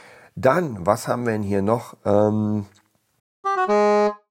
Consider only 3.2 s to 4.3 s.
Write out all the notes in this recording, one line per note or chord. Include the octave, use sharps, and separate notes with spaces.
G4
F#4
G#3